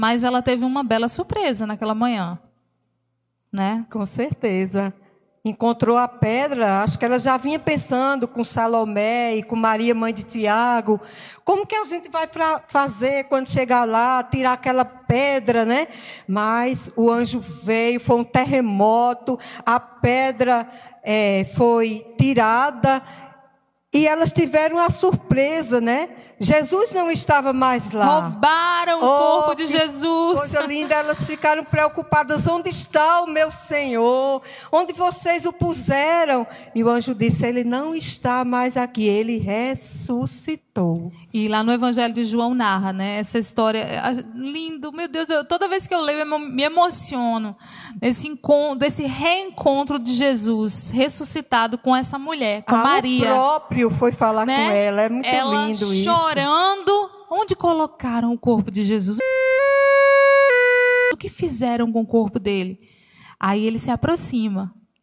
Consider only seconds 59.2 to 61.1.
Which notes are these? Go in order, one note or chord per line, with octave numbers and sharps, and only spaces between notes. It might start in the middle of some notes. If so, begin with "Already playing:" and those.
Already playing: C5
C#5
B4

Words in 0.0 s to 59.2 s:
Mas ela teve uma bela surpresa naquela manhã, né? Com certeza. Encontrou a pedra, acho que ela já vinha pensando com Salomé e com Maria, mãe de Tiago. Como que a gente vai fazer quando chegar lá, tirar aquela pedra, né? Mas o anjo veio, foi um terremoto, a pedra eh, foi tirada e elas tiveram a surpresa, né? Jesus não estava mais lá. Roubaram o Oh, corpo de Jesus. Coisa linda, elas ficaram preocupadas. Onde está o meu Senhor? Onde vocês o puseram? E o anjo disse: Ele não está mais aqui, ele ressuscitou. E lá no Evangelho de João narra, né? Essa história ah, lindo, meu Deus, eu- toda vez que eu leio eu me emociono desse encontro, desse reencontro de Jesus ressuscitado com essa mulher, com Ah, Maria, O próprio foi falar né? com ela. É muito Ela lindo isso. Chorando, onde colocaram o corpo de Jesus?